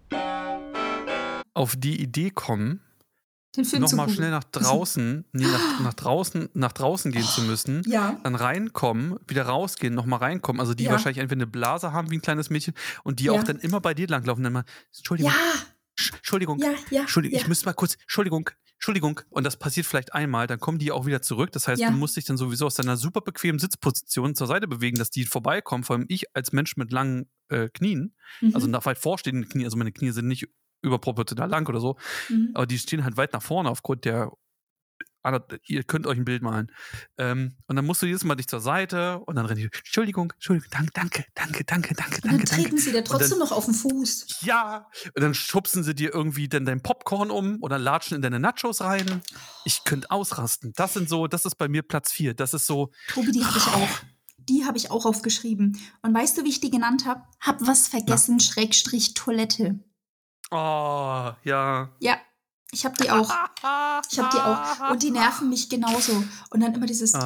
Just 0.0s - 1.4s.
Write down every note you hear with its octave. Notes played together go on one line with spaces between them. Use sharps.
F#3 D4 C#5 D#5 G5
B2 G3 A3 E6
E3 G3 B3 C5 C#5 D#5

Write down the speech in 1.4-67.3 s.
auf die Idee kommen, Den Film nochmal schnell nach draußen, nee, nach, nach draußen, nach draußen gehen zu müssen, Ja. dann reinkommen, wieder rausgehen, nochmal reinkommen. Also die Ja. wahrscheinlich entweder eine Blase haben wie ein kleines Mädchen und die Ja. auch dann immer bei dir langlaufen dann mal, Entschuldigung, Ja, Sch- Entschuldigung, ja, ja. Entschuldigung, ich müsste mal kurz, Entschuldigung, Entschuldigung. Und das passiert vielleicht einmal, dann kommen die auch wieder zurück. Das heißt, du musst dich dann sowieso aus deiner super bequemen Sitzposition zur Seite bewegen, dass die vorbeikommen. Vor allem ich als Mensch mit langen äh, Knien, Mhm. also nach weit vorstehenden Knien, also meine Knie sind nicht überproportional lang oder so, Mhm. aber die stehen halt weit nach vorne aufgrund der ihr könnt euch ein Bild malen. Ähm, und dann musst du jedes Mal dich zur Seite und dann renn ich, Entschuldigung, Entschuldigung, danke, danke, danke, danke, danke, Und dann danke, treten danke. sie dir trotzdem noch auf den Fuß. Ja, und dann schubsen sie dir irgendwie dann dein Popcorn um oder latschen in deine Nachos rein. Ich könnte ausrasten. Das sind so, das ist bei mir Platz vier. Das ist so, Tobi, die habe ich auch. Die habe ich auch aufgeschrieben. Und weißt du, wie ich die genannt habe? Hab was vergessen, Schrägstrich Toilette. Oh, ja. Ja, ich habe die auch. Ich habe die auch. Und die nerven mich genauso. Und dann immer dieses, Ah.